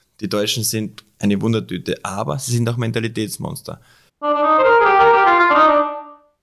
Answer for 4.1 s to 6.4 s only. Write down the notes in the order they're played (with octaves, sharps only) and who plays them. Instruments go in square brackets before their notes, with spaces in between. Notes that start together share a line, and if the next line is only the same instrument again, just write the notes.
[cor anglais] D4
D4
D#4
C5
A#4
G#4
G4
A#4
G4
F4
F4
D4
D#4
D4